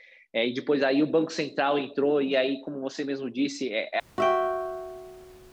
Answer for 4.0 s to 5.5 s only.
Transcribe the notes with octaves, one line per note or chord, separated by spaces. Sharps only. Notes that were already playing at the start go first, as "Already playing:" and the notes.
F#4 E5 G5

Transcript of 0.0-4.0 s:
É, e depois aí o Banco Central entrou, e aí, como você mesmo disse, é,